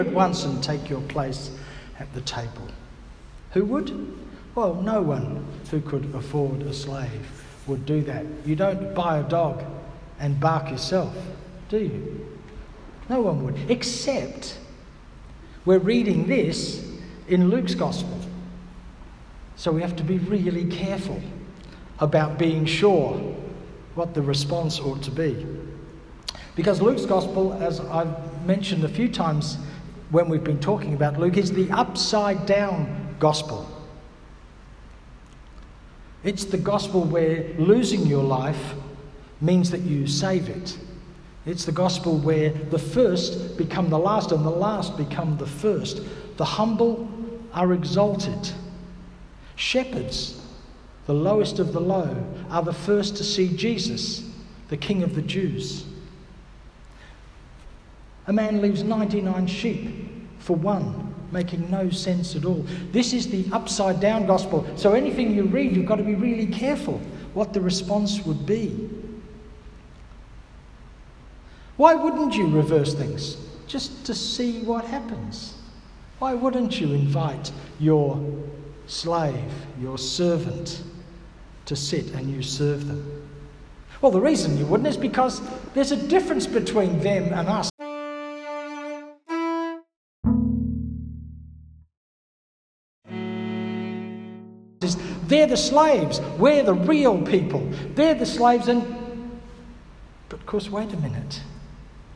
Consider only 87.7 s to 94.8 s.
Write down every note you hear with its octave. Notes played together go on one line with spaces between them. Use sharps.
D4
E4
D#1 A3 B3
A2 F#3